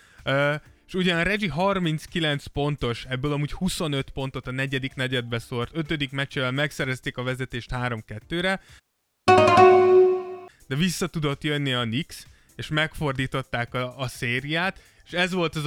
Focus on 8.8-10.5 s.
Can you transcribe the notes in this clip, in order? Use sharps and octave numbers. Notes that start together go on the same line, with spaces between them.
F#4
D#4
F4
F#4